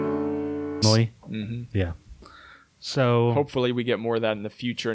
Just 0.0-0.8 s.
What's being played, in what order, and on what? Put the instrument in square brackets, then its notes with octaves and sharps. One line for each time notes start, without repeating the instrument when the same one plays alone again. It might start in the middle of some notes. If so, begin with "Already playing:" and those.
Already playing: [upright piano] F#2 D3 A3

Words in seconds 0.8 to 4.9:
Emily. hmm Yeah. So Hopefully, we get more of that in the future.